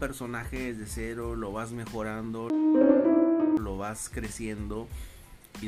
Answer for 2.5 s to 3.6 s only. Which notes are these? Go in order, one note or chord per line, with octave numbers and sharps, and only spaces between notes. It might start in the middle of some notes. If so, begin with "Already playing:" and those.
Already playing: D#4
C4
C#4
D4
D#4
E4
D#4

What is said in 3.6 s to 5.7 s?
lo vas creciendo y